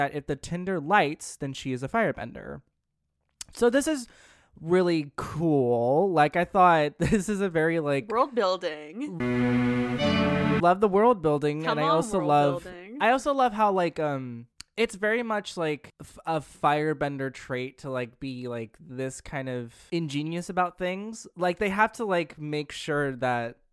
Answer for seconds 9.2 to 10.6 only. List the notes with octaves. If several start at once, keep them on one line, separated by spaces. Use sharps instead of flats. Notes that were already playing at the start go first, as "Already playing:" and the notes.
Already playing: B2 B3
F#2 D3 A3 D5 F#5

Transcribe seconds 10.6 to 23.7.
love the world building Come and I also love building. I also love how like um it's very much like f- a firebender trait to like be like this kind of ingenious about things. Like they have to like make sure that